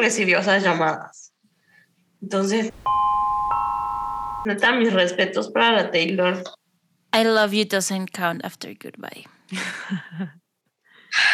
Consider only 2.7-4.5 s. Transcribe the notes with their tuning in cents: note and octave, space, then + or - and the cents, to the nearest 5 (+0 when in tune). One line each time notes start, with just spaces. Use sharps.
G#5 +0 C6 +0
A#5 +25 C#6 -25 E6 +0